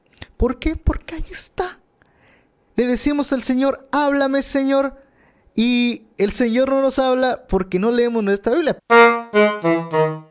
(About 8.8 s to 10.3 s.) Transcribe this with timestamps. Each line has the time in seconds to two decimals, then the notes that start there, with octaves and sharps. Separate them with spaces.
8.91 A#3
9.35 G#3
9.64 E3
9.93 D#3